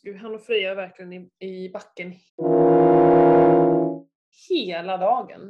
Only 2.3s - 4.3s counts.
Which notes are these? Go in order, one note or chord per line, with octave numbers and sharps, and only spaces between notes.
D#3 E3 C#4 E4 F4 A#4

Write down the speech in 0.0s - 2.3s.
Han och Freja är verkligen i, i backen